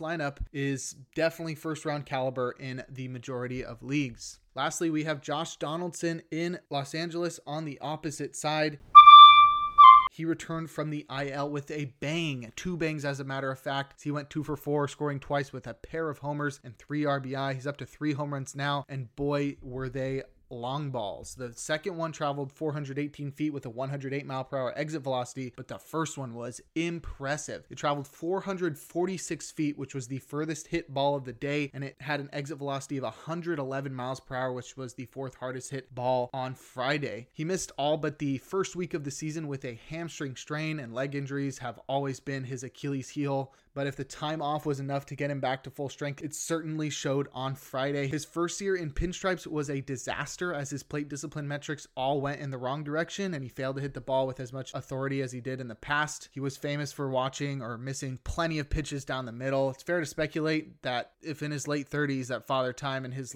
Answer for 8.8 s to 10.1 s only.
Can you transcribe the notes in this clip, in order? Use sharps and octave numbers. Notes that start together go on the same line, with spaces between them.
D6
D6
D6
C6